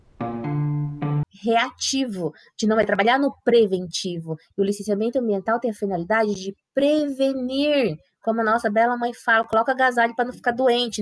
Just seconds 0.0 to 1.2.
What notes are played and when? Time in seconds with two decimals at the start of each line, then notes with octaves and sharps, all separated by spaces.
0.21 A#2
0.44 D3
1.02 D3